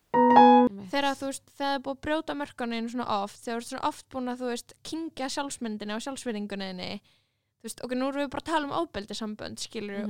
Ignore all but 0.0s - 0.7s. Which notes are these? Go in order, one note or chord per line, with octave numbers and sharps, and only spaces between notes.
B3 A#5
A#5
B3 G#5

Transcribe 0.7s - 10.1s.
þegar þú veist það er búið að brjóta mörkunni svona oft þegar þú ert svona oft búin að þú veist kingja sjálfsmyndinni og sjálfsvirðingunni þú veist, ok, nú erum við bara að tala um óbeldisambönd skilur Mhm.